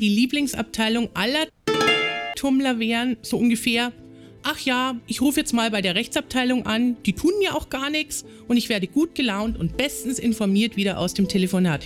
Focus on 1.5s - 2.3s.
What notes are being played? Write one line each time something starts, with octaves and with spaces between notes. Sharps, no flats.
A4
D5
G#5
F5